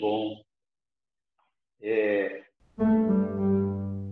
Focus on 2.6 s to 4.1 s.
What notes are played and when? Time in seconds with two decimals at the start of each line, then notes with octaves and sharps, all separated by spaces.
2.79 G2 A3
3.08 G3
3.38 G3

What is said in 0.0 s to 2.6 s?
bom. É,